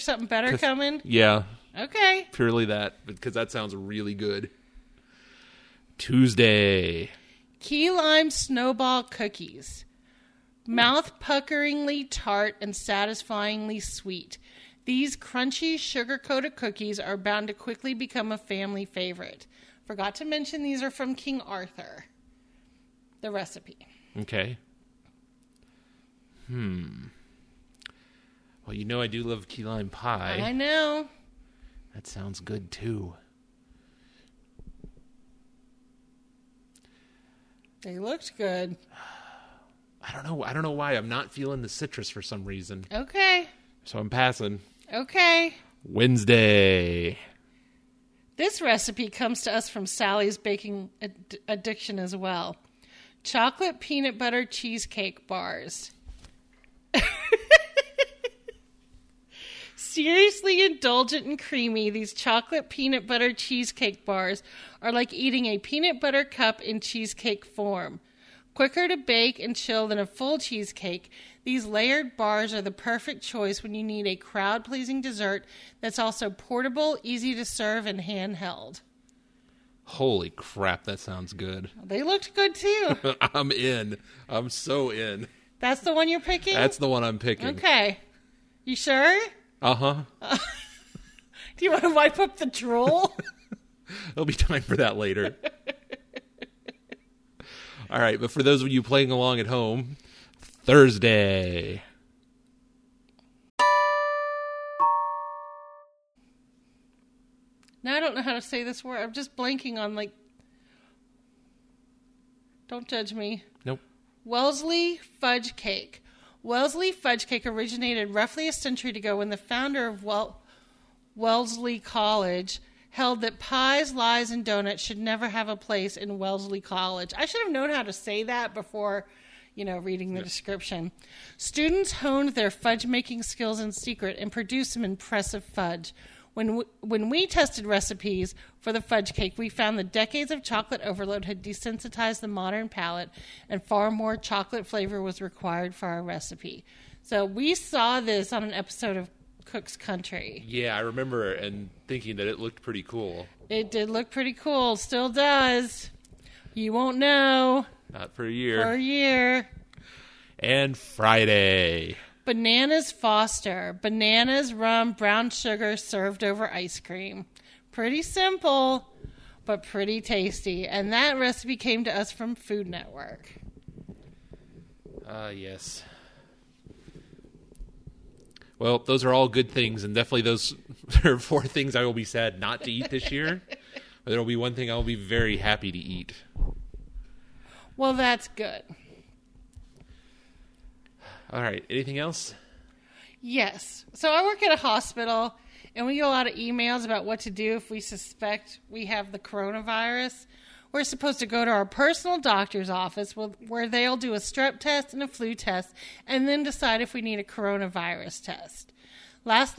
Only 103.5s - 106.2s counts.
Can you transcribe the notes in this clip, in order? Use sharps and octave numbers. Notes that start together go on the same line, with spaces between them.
D5 B5
A#5 C#6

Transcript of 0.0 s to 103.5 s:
something better coming? Yeah, Okay. purely that, because that sounds really good. Tuesday. Key lime snowball cookies. Mouth puckeringly tart and satisfyingly sweet. These crunchy, sugar coated cookies are bound to quickly become a family favorite. Forgot to mention these are from King Arthur. The recipe. Okay. Hmm. Well, you know I do love key lime pie. I know. That sounds good too. They looked good. I don't know. I don't know why I'm not feeling the citrus for some reason. Okay. So I'm passing. Okay. Wednesday. This recipe comes to us from Sally's Baking Ad- Addiction as well. Chocolate peanut butter cheesecake bars. Seriously indulgent and creamy, these chocolate peanut butter cheesecake bars are like eating a peanut butter cup in cheesecake form. Quicker to bake and chill than a full cheesecake, these layered bars are the perfect choice when you need a crowd pleasing dessert that's also portable, easy to serve, and handheld. Holy crap, that sounds good. They looked good too. I'm in. I'm so in. That's the one you're picking? That's the one I'm picking. okay. You sure? Uh huh. Do you want to wipe up the drool? There'll be time for that later. All right, but for those of you playing along at home, Thursday.